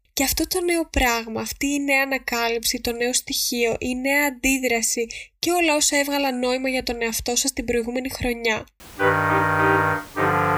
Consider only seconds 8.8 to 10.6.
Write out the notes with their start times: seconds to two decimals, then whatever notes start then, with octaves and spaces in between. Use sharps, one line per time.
8.98 G2 D#3 G4 B4
9.28 D#4 G4
9.57 D#4 G4
10.16 G2 D3 F3 D#4 G4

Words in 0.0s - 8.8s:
Και αυτό το νέο πράγμα, αυτή η νέα ανακάλυψη, το νέο στοιχείο, η νέα αντίδραση και όλα όσα έβγαλαν νόημα για τον εαυτό σας την προηγούμενη χρονιά.